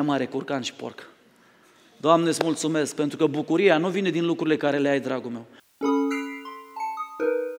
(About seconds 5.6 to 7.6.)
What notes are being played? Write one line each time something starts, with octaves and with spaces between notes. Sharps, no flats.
C#4 A4 B5 D#6
E6 F#6 B6 C7 D7 F7
C6
A5 C#7
D#6
D#4 A#4 B4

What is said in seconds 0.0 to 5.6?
mare curcan și porc. Doamne, îți mulțumesc, pentru că bucuria nu vine din lucrurile care le ai, dragul meu.